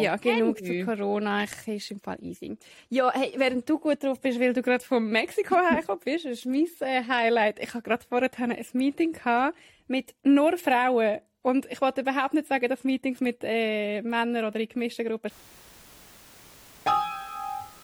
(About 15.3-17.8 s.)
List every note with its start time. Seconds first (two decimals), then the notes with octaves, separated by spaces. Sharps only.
16.86 G5 G#5 D#6 E6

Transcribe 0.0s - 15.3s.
ja, genug zu Corona. Ich ist im Fall easy. Ja, hey, während du gut drauf bist, weil du gerade von Mexiko hergekommen bist, ist mein äh, Highlight. Ich habe gerade vorher ein Meeting gehabt mit nur Frauen. Und ich wollte überhaupt nicht sagen, dass Meetings mit äh, Männern oder in gemischten Gruppen